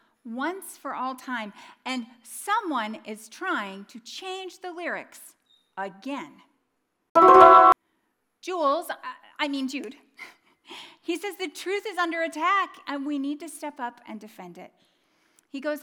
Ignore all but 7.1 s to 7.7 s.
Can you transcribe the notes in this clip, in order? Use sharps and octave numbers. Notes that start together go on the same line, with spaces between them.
E4
F#4
C5
F#4
E4